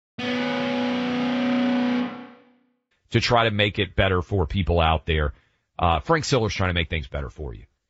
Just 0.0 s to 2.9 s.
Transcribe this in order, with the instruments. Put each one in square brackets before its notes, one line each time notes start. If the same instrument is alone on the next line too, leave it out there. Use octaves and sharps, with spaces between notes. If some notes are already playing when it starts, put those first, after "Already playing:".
[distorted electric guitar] B3 C#4